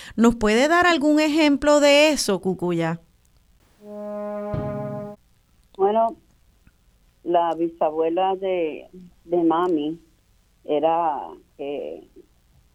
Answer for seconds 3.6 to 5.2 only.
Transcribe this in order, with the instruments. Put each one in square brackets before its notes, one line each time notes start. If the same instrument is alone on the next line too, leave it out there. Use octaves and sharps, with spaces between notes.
[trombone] G#3
[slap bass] D#1 C#3 B3